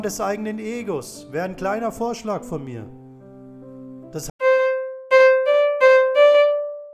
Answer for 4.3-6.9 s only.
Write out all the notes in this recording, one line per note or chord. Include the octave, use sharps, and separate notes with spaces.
C5
C5
D5
C5
D5